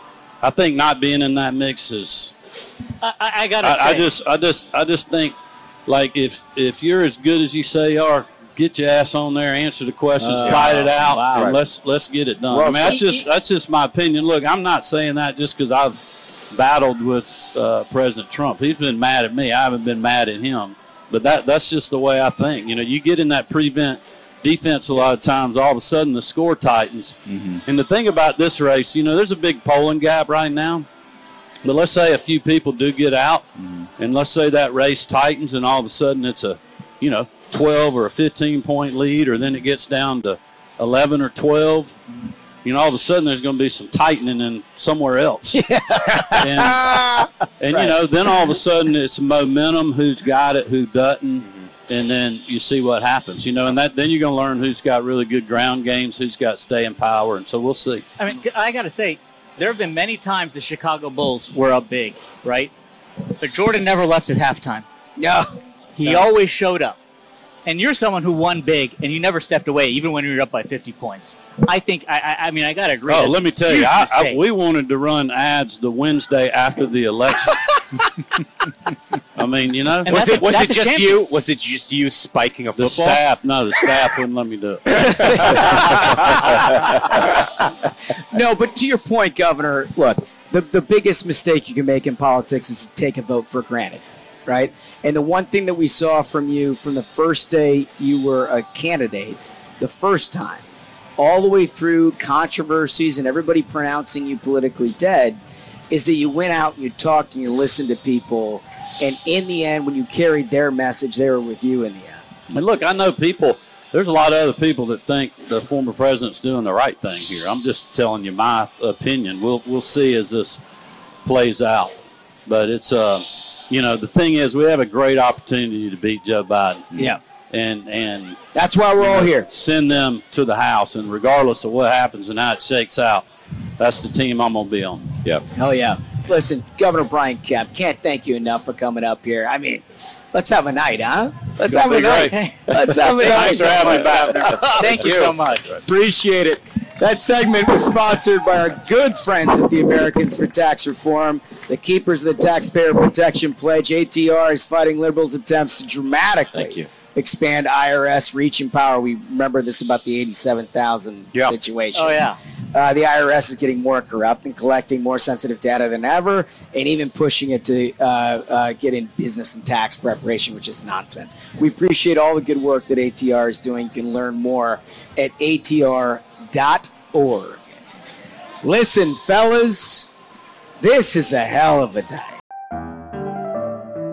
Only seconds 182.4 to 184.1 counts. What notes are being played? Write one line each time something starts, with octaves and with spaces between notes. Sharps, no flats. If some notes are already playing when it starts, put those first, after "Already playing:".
G5
E2 F5
D3 G3
G5
F5
E5
A2 D5
E3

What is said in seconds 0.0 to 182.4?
I think not being in that mix is I, I, I gotta I, I just, I just, I just think, like if if you're as good as you say you are, get your ass on there, answer the questions, Uh, fight it out, wow. and let's let's get it done. Well I mean, that's just that's just my opinion. Look, I'm not saying that just because I've battled with uh, President Trump. He's been mad at me. I haven't been mad at him. But that that's just the way I think. You know, you get in that prevent defense a lot of times, all of a sudden the score tightens. And the thing about this race, you know, there's a big polling gap right now. But let's say a few people do get out, and let's say that race tightens, and all of a sudden it's a, you know, 12 or a 15 point lead, or then it gets down to 11 or 12. You know, all of a sudden there's going to be some tightening in somewhere else. and and you know, then all of a sudden it's momentum, who's got it, who doesn't, mm-hmm. and then you see what happens. You know, and that then you're going to learn who's got really good ground games, who's got staying power, and so we'll see. I mean, I got to say, there have been many times the Chicago Bulls were up big, right? But Jordan never left at halftime. No. He always showed up. And you're someone who won big, and you never stepped away, even when you were up by 50 points. I think, I, I, I mean, I got to agree. Oh, let me tell you, I, I, we wanted to run ads the Wednesday after the election. I mean, you know, was it, was it just you? Was it just you spiking a The football? staff, no, the staff wouldn't let me do it. no, but to your point, Governor, look, the, the biggest mistake you can make in politics is to take a vote for granted, right? And the one thing that we saw from you from the first day you were a candidate, the first time, all the way through controversies and everybody pronouncing you politically dead, is that you went out and you talked and you listened to people. And in the end, when you carried their message, they were with you in the end. And look, I know people. There's a lot of other people that think the former president's doing the right thing here. I'm just telling you my opinion. We'll we'll see as this plays out. But it's uh, you know, the thing is, we have a great opportunity to beat Joe Biden. Yeah. And and that's why we're all know, here. Send them to the house, and regardless of what happens and how it shakes out, that's the team I'm gonna be on. Yep. Hell yeah. Listen, Governor Brian Kemp, can't thank you enough for coming up here. I mean, let's have a night, huh? Let's have a night. Let's have a night. Thanks for having me back. Thank you so much. Appreciate it. That segment was sponsored by our good friends at the Americans for Tax Reform, the keepers of the Taxpayer Protection Pledge. ATR is fighting liberals' attempts to dramatically expand IRS reach and power. We remember this about the 87,000 situation. Oh, yeah. Uh, the IRS is getting more corrupt and collecting more sensitive data than ever, and even pushing it to uh, uh, get in business and tax preparation, which is nonsense. We appreciate all the good work that ATR is doing. You can learn more at atr.org. Listen, fellas, this is a hell of a day.